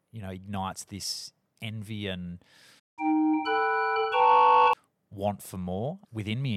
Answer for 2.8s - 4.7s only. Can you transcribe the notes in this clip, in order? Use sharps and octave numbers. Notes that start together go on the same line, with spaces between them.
D#4 G5
A4 G5 B5 F#6
B4 G5 A5 A#5 C#6